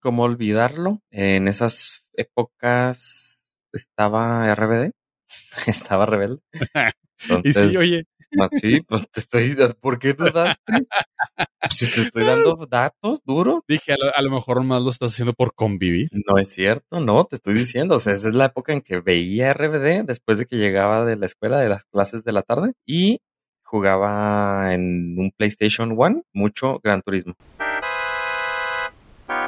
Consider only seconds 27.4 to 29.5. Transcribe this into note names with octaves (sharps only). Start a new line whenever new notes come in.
D4 D#4 G4 A#4 E5 G5
B4 C5 E5 G#5 D#6 F#6
B3 D#4 F4 G4 C#5 G5